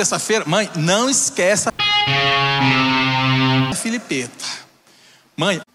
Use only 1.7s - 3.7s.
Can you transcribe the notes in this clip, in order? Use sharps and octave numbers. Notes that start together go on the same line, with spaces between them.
G#4
C#3
C3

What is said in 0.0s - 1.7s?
terça-feira? Mãe, não esqueça